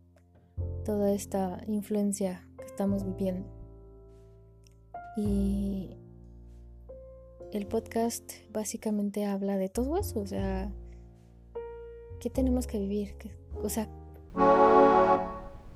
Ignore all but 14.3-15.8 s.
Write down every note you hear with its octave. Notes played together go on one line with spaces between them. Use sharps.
A2 F#3 A3 C#4 F#4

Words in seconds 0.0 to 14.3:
toda esta influencia que estamos viviendo. Y el podcast básicamente habla de todo eso, o sea, ¿qué tenemos que vivir? O sea,